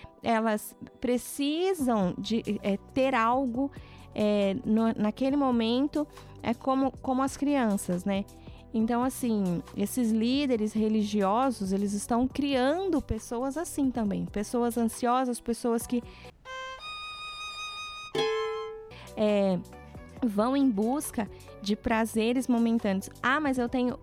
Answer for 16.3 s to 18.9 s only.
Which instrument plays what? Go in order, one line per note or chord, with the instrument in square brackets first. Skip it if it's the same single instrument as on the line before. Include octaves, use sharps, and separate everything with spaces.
[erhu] C5
D#6
[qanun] A4 G#5 [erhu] C6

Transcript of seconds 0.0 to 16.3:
elas precisam de é, ter algo é, no, naquele momento, é como, como as crianças, né? Então, assim, esses líderes religiosos, eles estão criando pessoas assim também. Pessoas ansiosas, pessoas que